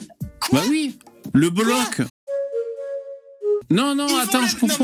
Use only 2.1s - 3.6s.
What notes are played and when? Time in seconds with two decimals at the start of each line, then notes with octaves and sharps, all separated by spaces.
2.28 C#5
2.53 A#4
2.77 C#5
3.42 G#4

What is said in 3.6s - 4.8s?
Non, non, attends, Le- je confonds.